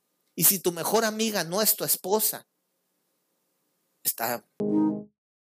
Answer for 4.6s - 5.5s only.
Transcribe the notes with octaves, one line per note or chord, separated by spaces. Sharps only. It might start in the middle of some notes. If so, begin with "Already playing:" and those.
Already playing: E2 C3 D#3 G#3
D#4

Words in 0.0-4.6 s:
y si tu mejor amiga no es tu esposa, está